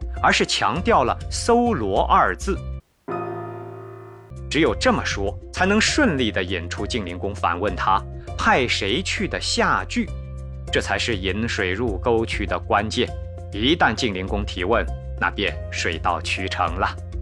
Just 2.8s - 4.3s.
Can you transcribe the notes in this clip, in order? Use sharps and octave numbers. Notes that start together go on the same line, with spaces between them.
A1 F4 D#6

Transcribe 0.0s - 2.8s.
而是强调了“搜罗”二字。